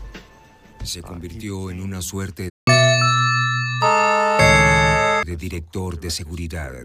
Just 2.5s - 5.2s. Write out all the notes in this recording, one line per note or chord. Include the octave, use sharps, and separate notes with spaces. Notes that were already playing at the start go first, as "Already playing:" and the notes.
B2 E5 D6 A6 C#7
E6
G#3 A4 A#5 D#6
C#2 A2 D#3 C#5 D#5 G#6 C7 C#7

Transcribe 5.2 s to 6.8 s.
de director de seguridad